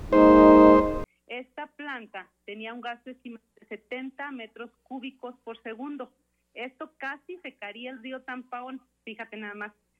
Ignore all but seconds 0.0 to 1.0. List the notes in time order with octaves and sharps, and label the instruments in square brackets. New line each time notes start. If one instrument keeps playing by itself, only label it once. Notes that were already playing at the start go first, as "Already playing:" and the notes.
[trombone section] G#3 A#3 D#4 [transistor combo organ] C5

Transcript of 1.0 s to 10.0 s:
Esta planta tenía un gasto estimado de 70 metros cúbicos por segundo. Esto casi secaría el río Tampaón, fíjate nada más.